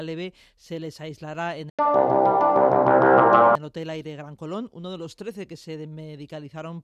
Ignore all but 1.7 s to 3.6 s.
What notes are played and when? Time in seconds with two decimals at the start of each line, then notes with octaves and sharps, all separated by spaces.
1.79 D4
1.94 C2
2.10 C2
2.26 G3
2.41 D4
2.56 C2
2.72 C2
2.86 C2
3.02 C2
3.18 A#2
3.33 A#2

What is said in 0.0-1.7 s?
leve, se les aislará en